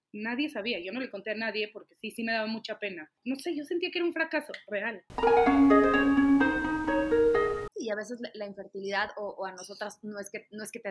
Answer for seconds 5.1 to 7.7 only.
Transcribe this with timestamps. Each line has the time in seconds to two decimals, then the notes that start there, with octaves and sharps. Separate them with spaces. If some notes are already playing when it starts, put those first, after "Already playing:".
5.18 A#5
5.23 A#4 G#5
5.37 F#5
5.46 C#4 F5
5.70 G#4 D#5
5.83 C5
5.93 C#4 C#5
6.17 C#4
6.40 D#4 C5
6.64 D#4
6.87 D#4 C#5
7.11 A#4
7.34 G#4 D#5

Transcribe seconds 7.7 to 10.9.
Y a veces la infertilidad o, a nosotras no es, que, no es que te